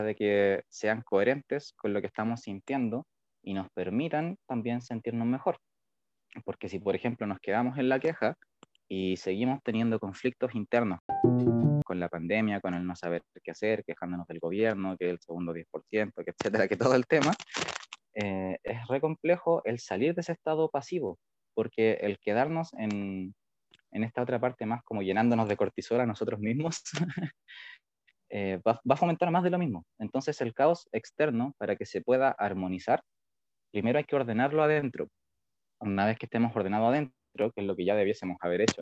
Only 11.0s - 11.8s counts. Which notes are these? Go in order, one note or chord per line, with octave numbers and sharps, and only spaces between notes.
G5
B2
A#2
D3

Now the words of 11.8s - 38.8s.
con la pandemia, con el no saber qué hacer, quejándonos del gobierno, que el segundo 10%, que etcétera, que todo el tema, eh, es re complejo el salir de ese estado pasivo, porque el quedarnos en, en esta otra parte más como llenándonos de cortisol a nosotros mismos, eh, va, va a fomentar más de lo mismo. Entonces el caos externo, para que se pueda armonizar, primero hay que ordenarlo adentro. Una vez que estemos ordenados adentro, que es lo que ya debiésemos haber hecho